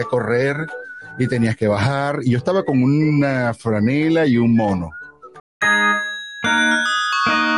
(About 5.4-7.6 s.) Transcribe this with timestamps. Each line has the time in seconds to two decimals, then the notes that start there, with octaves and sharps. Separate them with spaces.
5.62 G#3 D#4 G#4 D#5 G#6
6.44 A#3 D#4 A#4 F#6
6.58 F#6
6.71 F6
6.86 D#6
7.13 C#6
7.27 A#3 D#4 A#4 D#5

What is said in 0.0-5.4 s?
correr y tenías que bajar y yo estaba con una franela y un mono.